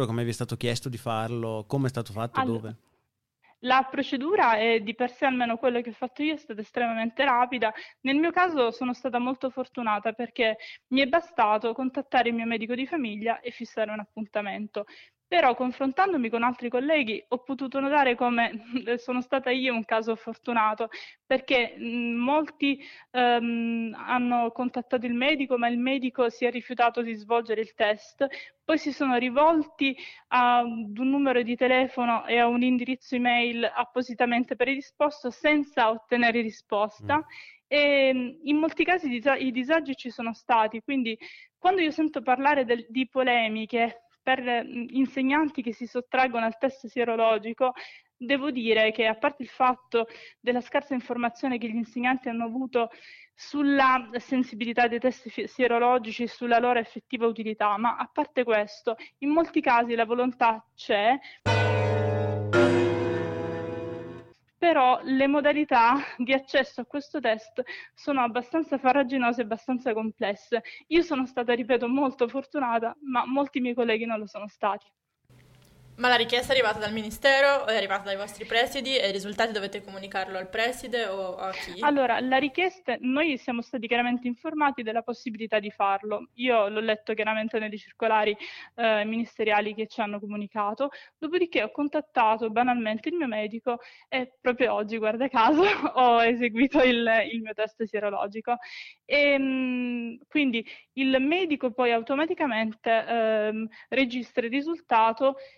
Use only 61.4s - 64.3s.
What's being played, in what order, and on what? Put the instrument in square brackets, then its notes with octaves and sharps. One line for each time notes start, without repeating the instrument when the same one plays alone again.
[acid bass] G#2 [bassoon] D3 [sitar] G#3 A3 B4
[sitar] E2 A#2 G#4 [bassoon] E3 [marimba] F4 D5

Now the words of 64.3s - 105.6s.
però le modalità di accesso a questo test sono abbastanza farraginose e abbastanza complesse. Io sono stata, ripeto, molto fortunata, ma molti miei colleghi non lo sono stati. Ma la richiesta è arrivata dal Ministero è arrivata dai vostri presidi e i risultati dovete comunicarlo al preside o a chi? Allora, la richiesta, noi siamo stati chiaramente informati della possibilità di farlo. Io l'ho letto chiaramente nelle circolari eh, ministeriali che ci hanno comunicato, dopodiché ho contattato banalmente il mio medico e proprio oggi, guarda caso, ho eseguito il, il mio test sierologico. E, ehm, quindi il medico poi automaticamente eh, registra il risultato